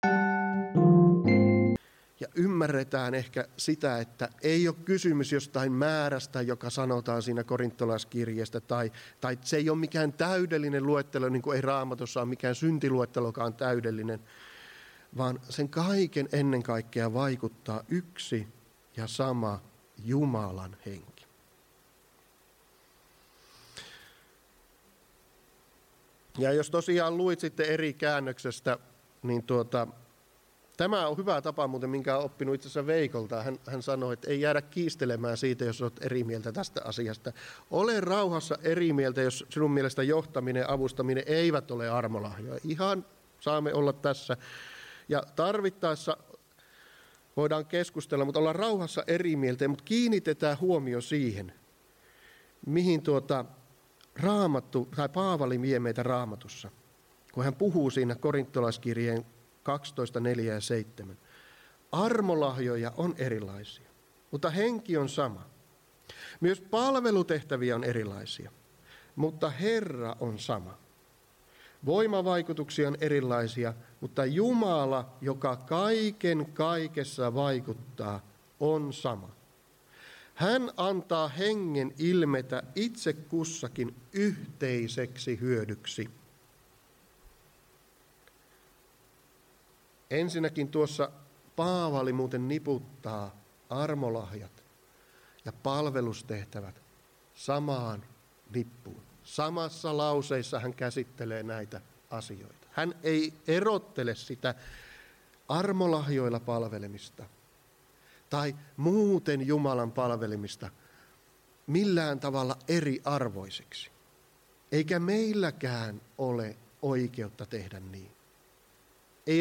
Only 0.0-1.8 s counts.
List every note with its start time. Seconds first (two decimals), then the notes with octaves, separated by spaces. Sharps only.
0.03 G3 F#5 A5
0.75 D#3 F3 G3 F4
1.24 G#2 A#3 C4 F4 C7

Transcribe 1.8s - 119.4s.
ja ymmärretään ehkä sitä, että ei ole kysymys jostain määrästä, joka sanotaan siinä korintolaiskirjeestä, tai, tai se ei ole mikään täydellinen luettelo, niin kuin ei raamatussa ole mikään syntiluettelokaan täydellinen, vaan sen kaiken ennen kaikkea vaikuttaa yksi ja sama Jumalan henki. Ja jos tosiaan luit sitten eri käännöksestä, niin tuota, tämä on hyvä tapa muuten, minkä olen oppinut itse asiassa Veikolta. Hän, hän sanoi, että ei jäädä kiistelemään siitä, jos olet eri mieltä tästä asiasta. Ole rauhassa eri mieltä, jos sinun mielestä johtaminen ja avustaminen eivät ole armolahjoja. Ihan saamme olla tässä ja tarvittaessa voidaan keskustella, mutta ollaan rauhassa eri mieltä, mutta kiinnitetään huomio siihen, mihin tuota raamattu, tai Paavali vie meitä raamatussa, kun hän puhuu siinä korintolaiskirjeen 12, 4 ja 7. Armolahjoja on erilaisia, mutta henki on sama. Myös palvelutehtäviä on erilaisia, mutta Herra on sama. Voimavaikutuksia on erilaisia, mutta Jumala, joka kaiken kaikessa vaikuttaa, on sama. Hän antaa hengen ilmetä itse kussakin yhteiseksi hyödyksi. Ensinnäkin tuossa Paavali muuten niputtaa armolahjat ja palvelustehtävät samaan nippuun. Samassa lauseissa hän käsittelee näitä asioita. Hän ei erottele sitä armolahjoilla palvelemista tai muuten Jumalan palvelemista millään tavalla eri arvoiseksi. Eikä meilläkään ole oikeutta tehdä niin. Ei